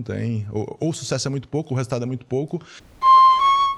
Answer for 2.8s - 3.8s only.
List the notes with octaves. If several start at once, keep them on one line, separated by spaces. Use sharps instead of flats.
C6
C#6